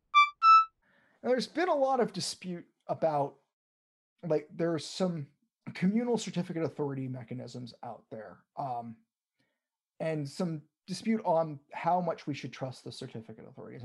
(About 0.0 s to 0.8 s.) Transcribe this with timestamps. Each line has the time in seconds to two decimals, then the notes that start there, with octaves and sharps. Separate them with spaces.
0.15 D6
0.43 E6